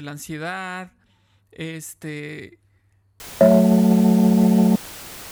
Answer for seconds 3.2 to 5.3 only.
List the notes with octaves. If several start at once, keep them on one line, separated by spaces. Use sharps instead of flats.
F#3 A3